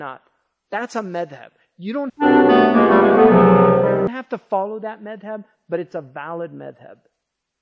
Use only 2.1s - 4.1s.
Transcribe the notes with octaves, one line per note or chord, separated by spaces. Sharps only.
C2 B2 F#3 C4 D4
A3 B3
C#2 C3 F3 G#3 A#3
G3 A3
G#3 A#3
A3 B3
C#2 C3 F3 F#3
C3 D#3 F#3 G3